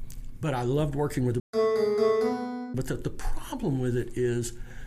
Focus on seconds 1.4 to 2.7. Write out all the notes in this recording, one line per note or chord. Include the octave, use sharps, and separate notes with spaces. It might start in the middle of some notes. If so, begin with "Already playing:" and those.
A3
G#3
A3
B3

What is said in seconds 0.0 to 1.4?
but I loved working with it.